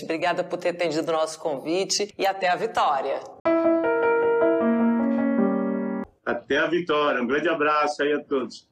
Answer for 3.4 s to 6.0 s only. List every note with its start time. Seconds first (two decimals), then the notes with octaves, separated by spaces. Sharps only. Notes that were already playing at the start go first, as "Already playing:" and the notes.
3.45 E4
3.64 E4
3.84 A#4
4.03 A#4
4.23 A#4
4.41 E4
4.61 A#3
4.80 A#3
4.99 C#4
5.18 C#4
5.38 G3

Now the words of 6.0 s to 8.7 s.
Até a vitória. Um grande abraço aí a todos.